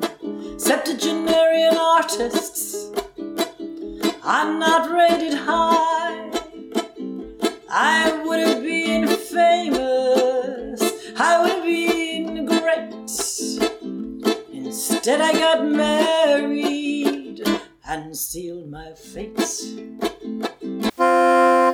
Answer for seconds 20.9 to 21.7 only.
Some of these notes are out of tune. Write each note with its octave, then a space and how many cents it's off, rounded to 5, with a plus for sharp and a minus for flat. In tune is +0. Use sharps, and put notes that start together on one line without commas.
C4 +0 F4 +0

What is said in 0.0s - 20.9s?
Septuagenarian artists, I'm not rated high. I would have been famous, I would have been great. Instead, I got married and sealed my fate.